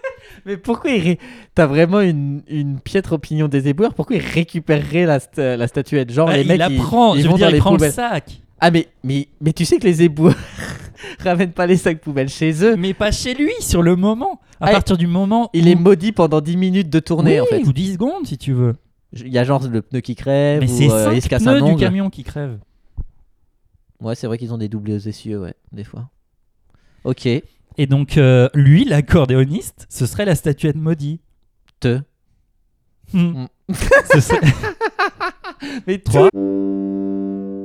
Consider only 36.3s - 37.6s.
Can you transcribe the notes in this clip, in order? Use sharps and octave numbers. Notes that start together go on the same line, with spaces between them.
G2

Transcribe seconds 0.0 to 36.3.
mais pourquoi il ré- T'as vraiment une, une piètre opinion des éboueurs? Pourquoi ils récupéreraient la, sta- la statuette? Genre Bah, les Il mecs la ils, prend. ils je vont veux dire, dans il les prend le sac. Ah mais, mais, mais tu sais que les éboueurs ramènent pas les sacs poubelles chez eux. Mais pas chez lui, sur le moment. À Ah, partir du moment Il où... est maudit pendant 10 minutes de tournée en Oui, fait. ou 10 secondes si tu veux. Il y a genre le pneu qui crève Mais ou c'est euh, il 5 se casse un pneus du ongle. camion qui crèvent. Ouais, c'est vrai qu'ils ont des doubles essieux, ouais, des fois. Ok, Et donc, euh, lui, l'accordéoniste, ce serait la statuette maudite. te. Hmm. Mm. ce serait... Mais Trois.